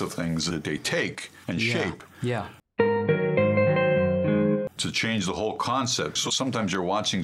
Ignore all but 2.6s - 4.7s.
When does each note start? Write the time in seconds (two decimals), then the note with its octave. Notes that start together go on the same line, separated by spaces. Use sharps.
2.79 G#2 A#4
3.08 D#3 F#3 A#4
3.37 G#2 C5
3.57 C5
3.67 D#3 F#3
3.76 C5
3.96 F#2
4.24 D#3 G#3